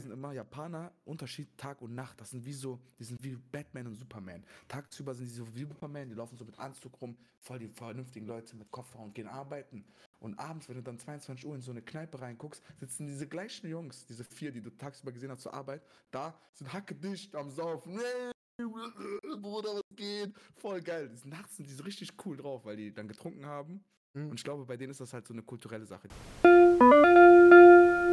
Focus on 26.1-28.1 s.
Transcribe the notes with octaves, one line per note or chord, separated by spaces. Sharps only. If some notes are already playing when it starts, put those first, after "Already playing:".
F4
B3
D4
F4
F4
F4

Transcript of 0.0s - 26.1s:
sind immer Japaner, Unterschied Tag und Nacht. Das sind wie so, die sind wie Batman und Superman. Tagsüber sind die so wie Superman, die laufen so mit Anzug rum, voll die vernünftigen Leute mit Koffer und gehen arbeiten. Und abends, wenn du dann 22 Uhr in so eine Kneipe reinguckst, sitzen diese gleichen Jungs, diese vier, die du tagsüber gesehen hast zur Arbeit, da sind hackedicht am Saufen. Bruder, was geht? Voll geil. Nachts sind die so richtig cool drauf, weil die dann getrunken haben. Mhm. Und ich glaube, bei denen ist das halt so eine kulturelle Sache.